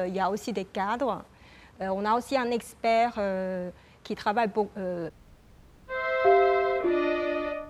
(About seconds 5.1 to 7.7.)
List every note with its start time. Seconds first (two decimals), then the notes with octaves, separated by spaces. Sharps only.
5.92 C5 E5
6.25 G4 F5
6.84 D4 F4 D5 D#5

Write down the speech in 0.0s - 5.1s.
Il y a aussi des cadres. on a aussi un expert qui travaille